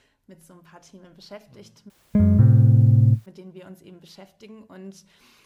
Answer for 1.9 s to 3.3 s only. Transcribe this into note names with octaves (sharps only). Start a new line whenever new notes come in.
F#2 G#3
A2 C3